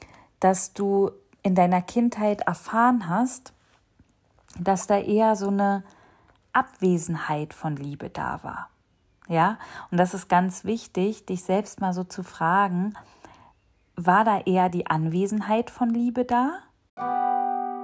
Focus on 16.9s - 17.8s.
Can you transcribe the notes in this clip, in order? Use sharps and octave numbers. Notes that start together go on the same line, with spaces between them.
B3 G4 F#5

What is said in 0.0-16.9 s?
dass du in deiner Kindheit erfahren hast, dass da eher so eine Abwesenheit von Liebe da war. Ja, und das ist ganz wichtig, dich selbst mal so zu fragen, war da eher die Anwesenheit von Liebe da